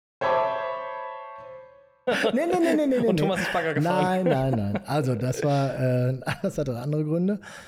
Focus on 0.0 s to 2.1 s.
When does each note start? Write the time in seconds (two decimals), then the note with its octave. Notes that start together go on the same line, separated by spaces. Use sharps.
0.21 C5 C#5 E5 A5 B5 D6